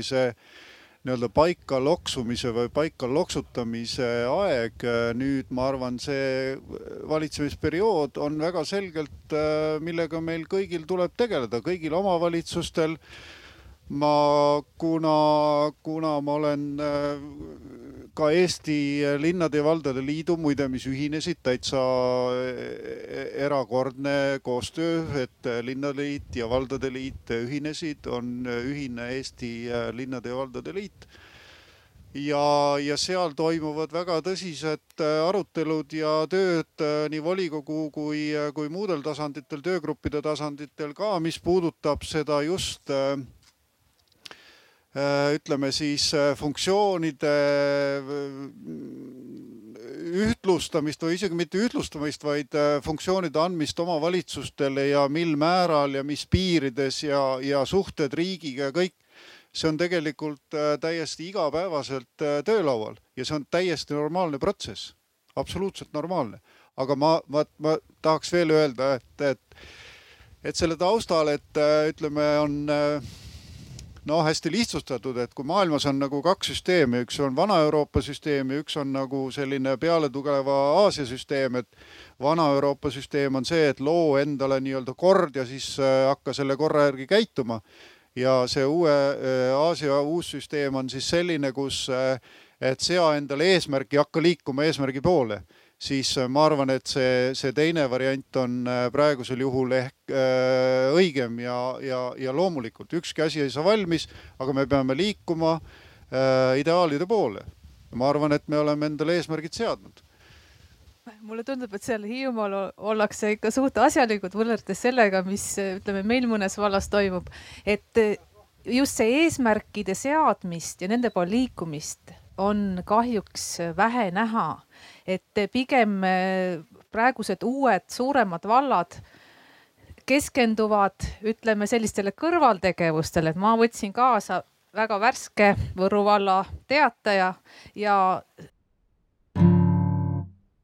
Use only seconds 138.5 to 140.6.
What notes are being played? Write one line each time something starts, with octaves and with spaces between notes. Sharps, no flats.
G2 C#3 F3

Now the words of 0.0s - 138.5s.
see nii-öelda paika loksumise või paika loksutamise aeg. nüüd ma arvan, see valitsemisperiood on väga selgelt, millega meil kõigil tuleb tegeleda, kõigil omavalitsustel ma, kuna, kuna ma olen ka Eesti Linnade ja Valdade Liidu muide, mis ühinesid, täitsa äh, erakordne koostöö, et Linnade Liit ja Valdade Liit ühinesid, on ühine Eesti Linnade ja Valdade Liit. Ja, ja seal toimuvad väga tõsised arutelud ja tööd nii volikogu kui, kui muudel tasanditel, töögruppide tasanditel ka, mis puudutab seda just Äh, ütleme siis äh, funktsioonide äh, ühtlustamist või isegi mitte ühtlustamist, vaid funktsioonide andmist omavalitsustele ja mil määral ja mis piirides ja, ja suhted riigiga ja kõik. see on tegelikult täiesti igapäevaselt töölaual ja see on täiesti normaalne protsess, absoluutselt normaalne. aga ma, ma, ma tahaks veel öelda, et, et, et selle taustal, et ütleme, on no hästi lihtsustatud, et kui maailmas on nagu kaks süsteemi, üks on Vana-Euroopa süsteem ja üks on nagu selline pealetugeva Aasia süsteem, et Vana-Euroopa süsteem on see, et loo endale nii-öelda kord ja siis äh, hakka selle korra järgi käituma. ja see uue äh, Aasia uus süsteem on siis selline, kus, äh, et sea endale eesmärki, hakka liikuma eesmärgi poole siis äh, ma arvan, et see, see teine variant on äh, praegusel juhul ehk äh, õigem ja, ja, ja loomulikult ükski asi ei saa valmis, aga me peame liikuma äh, ideaalide poole. ma arvan, et me oleme endale eesmärgid seadnud mulle tundub, et seal Hiiumaal ollakse ikka suht asjalikud võrreldes sellega, mis ütleme meil mõnes vallas toimub. et just see eesmärkide seadmist ja nende poole liikumist on kahjuks vähe näha et pigem eh, praegused uued suuremad vallad keskenduvad, ütleme sellistele kõrvaltegevustele, et ma võtsin kaasa väga värske Võru valla teataja ja